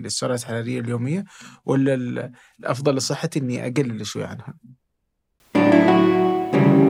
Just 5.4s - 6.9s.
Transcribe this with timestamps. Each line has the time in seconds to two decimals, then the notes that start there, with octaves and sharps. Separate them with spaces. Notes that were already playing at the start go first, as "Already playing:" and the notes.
5.55 A2 F#3 D4
5.72 E4
5.88 F#4
6.53 D2 C#3 E3 G3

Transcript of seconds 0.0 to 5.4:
للسعرات الحرارية اليومية ولا ال- الأفضل لصحتي إني أقلل شوي عنها؟